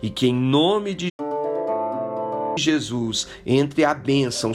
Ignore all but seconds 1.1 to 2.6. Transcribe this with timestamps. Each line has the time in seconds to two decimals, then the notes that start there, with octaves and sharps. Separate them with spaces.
1.19 D3
1.31 D3
1.44 E3
1.55 F3
1.67 A2 A3
1.92 C3 C4
2.16 E3 E4
2.32 D3 D4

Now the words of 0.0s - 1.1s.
e que em nome de